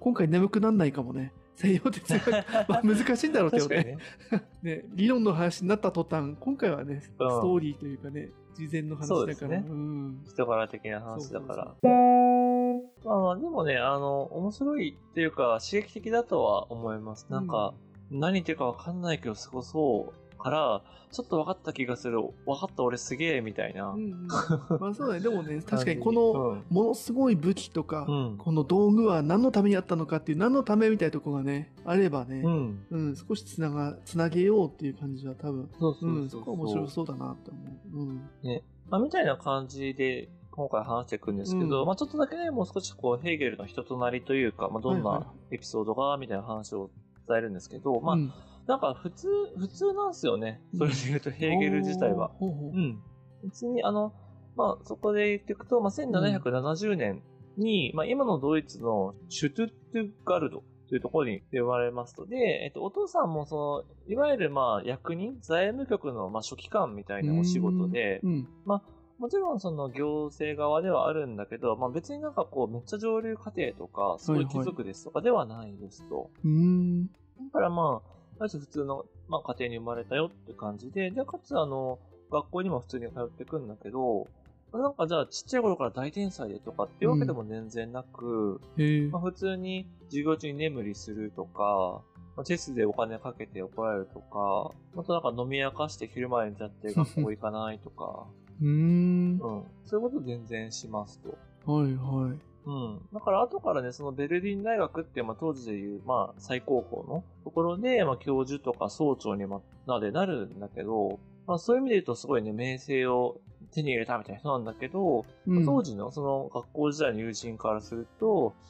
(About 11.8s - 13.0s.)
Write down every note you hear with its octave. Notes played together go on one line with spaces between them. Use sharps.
B3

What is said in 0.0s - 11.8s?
今回眠くなんないかもね。西洋哲学、まあ難しいんだろうけどね。ね。ね、理論の話になった途端、今回はね、ストうんーリーというかね、事前の話だから。そうん。人柄的な話だから。